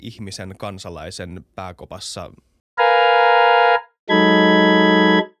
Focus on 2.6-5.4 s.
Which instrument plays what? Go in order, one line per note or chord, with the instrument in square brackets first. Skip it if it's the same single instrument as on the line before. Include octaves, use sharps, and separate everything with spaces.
[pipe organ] A#4 B4 F5 G#5 A#5
F#3 G#3 D#4 A4 B5 G#6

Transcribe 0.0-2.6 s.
ihmisen, kansalaisen pääkopassa